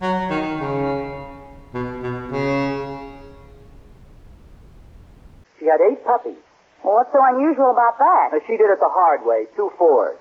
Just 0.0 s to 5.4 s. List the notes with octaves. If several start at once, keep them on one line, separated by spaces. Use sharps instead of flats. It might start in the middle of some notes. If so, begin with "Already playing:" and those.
F#3
D#3
C#3
B2
B2
C#3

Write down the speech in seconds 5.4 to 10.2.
She had eight puppies. Well, what's so unusual about that? Uh, She did it the hard way, two fours.